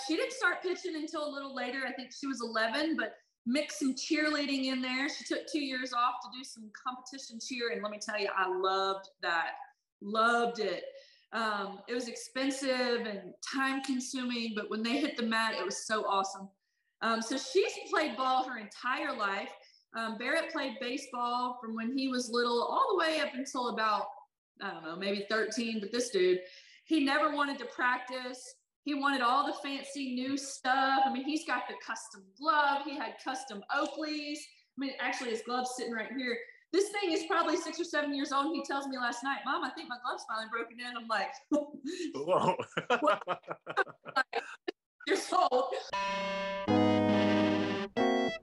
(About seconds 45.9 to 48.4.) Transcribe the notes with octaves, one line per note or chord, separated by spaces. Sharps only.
D5 B5
G#2 B3 D#4 G#4
G3 G#3
A#3 C4 F#4 E5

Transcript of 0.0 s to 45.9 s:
She didn't start pitching until a little later. I think she was 11, but mixed some cheerleading in there. She took two years off to do some competition cheer. And let me tell you, I loved that. Loved it. Um, it was expensive and time consuming, but when they hit the mat, it was so awesome. Um, so she's played ball her entire life. Um, Barrett played baseball from when he was little all the way up until about, I don't know, maybe 13. But this dude, he never wanted to practice. He wanted all the fancy new stuff. I mean, he's got the custom glove, he had custom Oakleys. I mean, actually, his glove's sitting right here. This thing is probably six or seven years old. He tells me last night, Mom, I think my glove's finally broken in. I'm like, Whoa. years old.